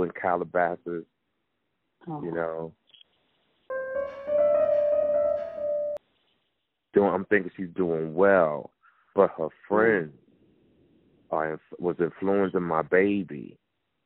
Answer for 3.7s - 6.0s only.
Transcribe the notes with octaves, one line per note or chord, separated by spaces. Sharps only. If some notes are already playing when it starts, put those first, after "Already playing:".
Already playing: C5
C#5
D5
E5
D#5
D5
D#5
D5
E5
D#5
D5